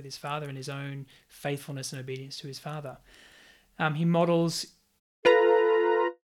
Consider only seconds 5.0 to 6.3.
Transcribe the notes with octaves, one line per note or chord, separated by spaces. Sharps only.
F4 A4 B4 A#5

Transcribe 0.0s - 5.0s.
with his Father and his own faithfulness and obedience to his Father. Um, he models